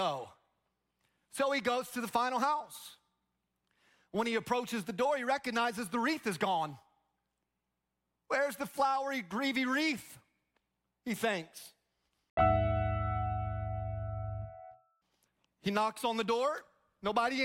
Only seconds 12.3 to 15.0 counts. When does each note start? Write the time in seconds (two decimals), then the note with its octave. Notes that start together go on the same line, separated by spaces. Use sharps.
12.37 A#1 D#2 G#2 E5 F#5 E6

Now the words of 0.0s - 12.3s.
owe. So he goes to the final house. When he approaches the door, he recognizes the wreath is gone. Where's the flowery, greavy wreath? he thinks.